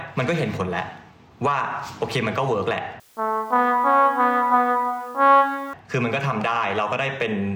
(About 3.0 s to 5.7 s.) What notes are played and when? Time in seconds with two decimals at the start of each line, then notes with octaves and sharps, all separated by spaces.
3.18 A3
3.52 B3
3.85 C#4
4.18 B3
4.51 B3
5.18 C#4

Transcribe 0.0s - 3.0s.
มันก็เห็นผลแล้วว่าโอเคมันก็เวิร์กแหละ